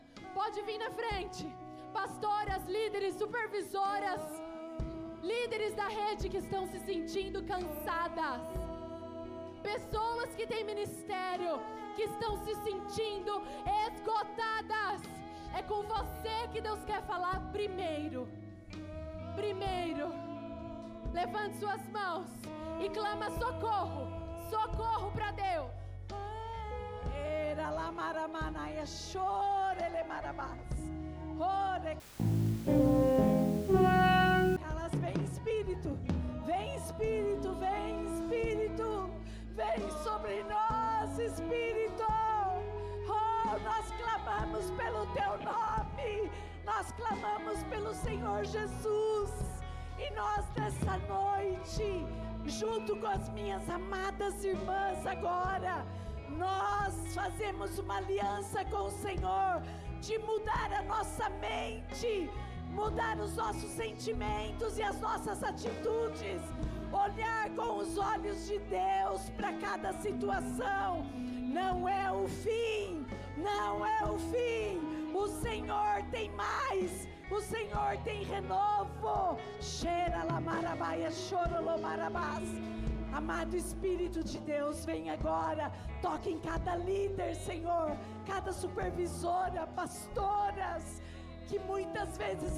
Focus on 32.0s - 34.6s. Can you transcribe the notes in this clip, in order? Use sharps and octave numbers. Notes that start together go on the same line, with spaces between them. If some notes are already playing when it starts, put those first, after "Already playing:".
A1
A#1 C3 C4 D4
E2 G#3
C2 F2 F#4